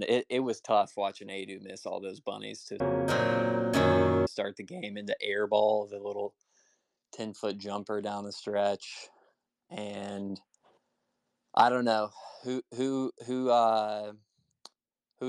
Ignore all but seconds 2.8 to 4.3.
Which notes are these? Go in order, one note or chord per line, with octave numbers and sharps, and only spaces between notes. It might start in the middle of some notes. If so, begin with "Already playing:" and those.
Already playing: F2 C#3 F#3 A#3 C#4
A#2 F#3 C4 D#4 A#4
F#2 D#3 F#3 C#4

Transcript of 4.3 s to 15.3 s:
start the game into airball the little 10 foot jumper down the stretch. And I don't know who who who uh who